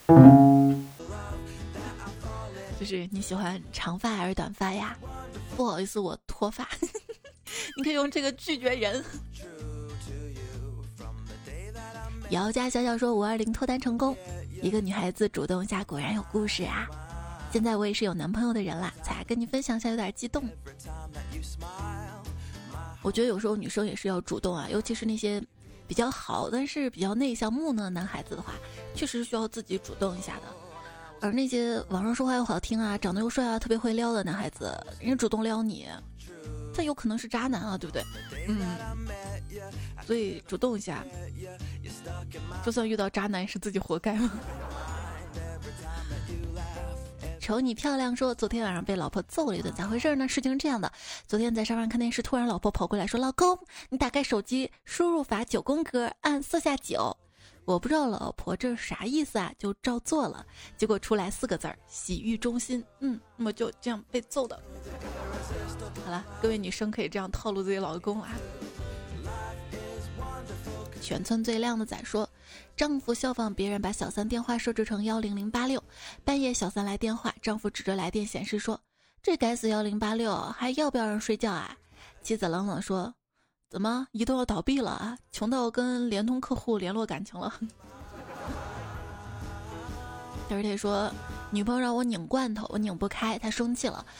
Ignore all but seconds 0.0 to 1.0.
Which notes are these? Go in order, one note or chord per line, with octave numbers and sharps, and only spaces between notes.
E3
C3
C#3